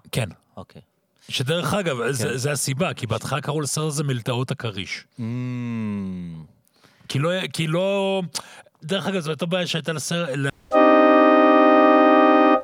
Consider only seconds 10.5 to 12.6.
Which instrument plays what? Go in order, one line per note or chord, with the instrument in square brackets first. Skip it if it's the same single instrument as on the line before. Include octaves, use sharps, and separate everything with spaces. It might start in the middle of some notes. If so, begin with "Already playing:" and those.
[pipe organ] C4 D4 D#4 G4 D#5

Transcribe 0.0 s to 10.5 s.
כן. אוקיי. שדרך אגב, כן. זה, זה הסיבה, כי בהתחלה קראו לסרט הזה מלטאות הכריש. Mm, כי לא, כי לא, דרך אגב, זו הייתה בעיה שהייתה לסר,